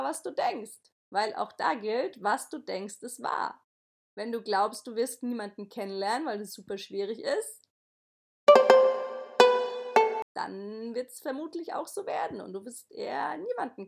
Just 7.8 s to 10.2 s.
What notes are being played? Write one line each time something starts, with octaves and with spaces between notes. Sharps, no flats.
D5
C5
C5
B4
A4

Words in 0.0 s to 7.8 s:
was du denkst. Weil auch da gilt, was du denkst, ist wahr. Wenn du glaubst, du wirst niemanden kennenlernen, weil das super schwierig ist,